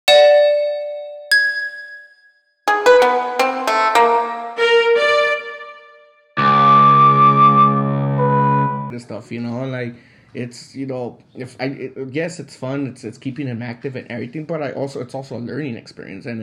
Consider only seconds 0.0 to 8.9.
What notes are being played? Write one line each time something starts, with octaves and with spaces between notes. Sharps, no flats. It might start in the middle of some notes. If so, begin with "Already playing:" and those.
D5 F#5 E7
G#6
G#4
B4
B3
C4
A3
A#3
A#4
D5
C#2 D6
B4